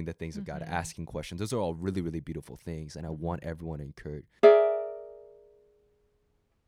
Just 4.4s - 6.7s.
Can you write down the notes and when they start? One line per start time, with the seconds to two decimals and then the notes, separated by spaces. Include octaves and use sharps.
4.43 G#4 A#4 D5 E5